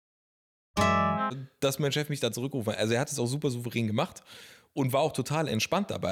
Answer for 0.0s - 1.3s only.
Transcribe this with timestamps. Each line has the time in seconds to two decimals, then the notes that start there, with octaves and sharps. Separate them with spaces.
0.77 F#2 E3 G#3 D5 E5
1.17 C4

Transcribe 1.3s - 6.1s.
dass mein Chef mich da zurückgerufen hat. Also er hat es auch super souverän gemacht und war auch total entspannt dabei.